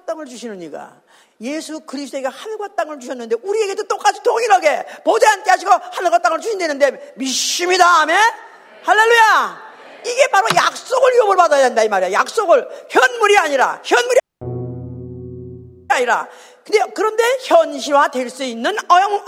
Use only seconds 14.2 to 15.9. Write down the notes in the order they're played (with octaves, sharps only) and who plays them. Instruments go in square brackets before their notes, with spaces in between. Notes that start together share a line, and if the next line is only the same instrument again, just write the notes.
[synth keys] F2 B2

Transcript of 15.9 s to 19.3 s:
아니라 근데 그런데 현실화 될수 있는 어음,